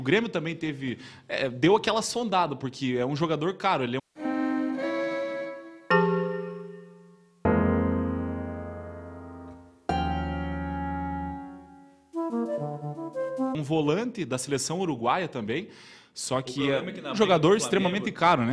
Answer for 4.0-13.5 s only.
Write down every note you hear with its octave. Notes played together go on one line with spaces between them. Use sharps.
C4 D#4
E4 C#5
F3 G4 G#4 A5
F2 E3 G#3 A#3 C4
D#2 F3 F#3 C#4 G5 F6
E4
A#3
D5
D3
D3
E4
C5
C4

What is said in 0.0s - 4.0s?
O Grêmio também teve, é, deu aquela sondada porque é um jogador caro, ele é